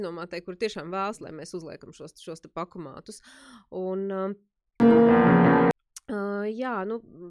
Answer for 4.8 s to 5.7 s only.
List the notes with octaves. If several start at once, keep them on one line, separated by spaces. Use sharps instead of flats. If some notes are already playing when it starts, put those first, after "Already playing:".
Already playing: C#3 E3 A#3
A#3
E2 F3
C#3
C#3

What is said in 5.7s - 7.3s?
Uh, jā, nu,